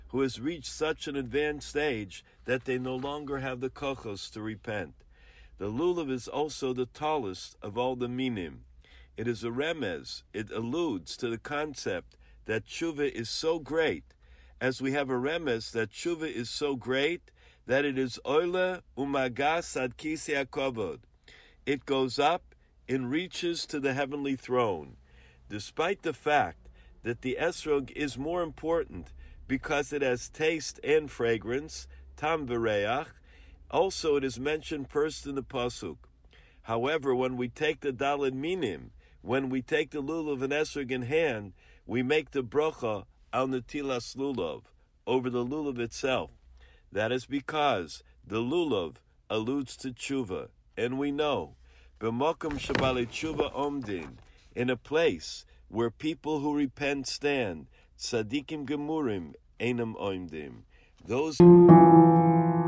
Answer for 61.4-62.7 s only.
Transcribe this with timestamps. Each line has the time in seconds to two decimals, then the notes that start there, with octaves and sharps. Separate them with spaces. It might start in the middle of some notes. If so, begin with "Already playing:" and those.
Already playing: F3
61.69 E3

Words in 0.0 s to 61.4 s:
who has reached such an advanced stage that they no longer have the kochos to repent. The lulav is also the tallest of all the minim. It is a remez. It alludes to the concept that tshuva is so great, as we have a remez that tshuva is so great that it is oile umagas ad kisi akobod it goes up and reaches to the heavenly throne, despite the fact that the esrog is more important because it has taste and fragrance, tam v'reach. Also, it is mentioned first in the pasuk. However, when we take the dalid minim, when we take the lulav and esrog in hand, we make the bracha al netilas lulav over the lulav itself. That is because the lulav alludes to tshuva, and we know, b'makom shabali tshuva omdin, in a place where people who repent stand, tzadikim gemurim enam omdim. Those